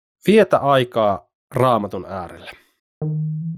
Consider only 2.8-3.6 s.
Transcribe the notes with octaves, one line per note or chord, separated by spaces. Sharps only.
D#3
E3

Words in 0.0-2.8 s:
vietä aikaa raamatun äärelle